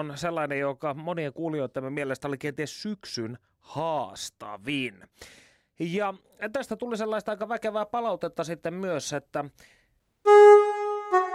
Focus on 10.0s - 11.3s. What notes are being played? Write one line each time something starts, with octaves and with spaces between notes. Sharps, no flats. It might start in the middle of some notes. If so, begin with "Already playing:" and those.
G#4
F#4